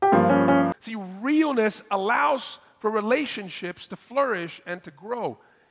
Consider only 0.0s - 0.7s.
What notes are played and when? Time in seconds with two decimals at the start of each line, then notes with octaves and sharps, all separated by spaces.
0.02 G4
0.12 G2 F3 A#3 F4
0.29 C#4
0.48 C#4